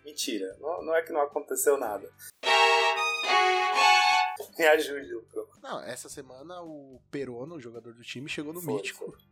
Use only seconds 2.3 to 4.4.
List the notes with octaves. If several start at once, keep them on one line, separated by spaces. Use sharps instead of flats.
G4 A#4 E5 G#5 A#5 C#6
D#6
F#4 G#4
F#5 G#5 A5 C#6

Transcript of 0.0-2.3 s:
Mentira, não, não é que não aconteceu nada.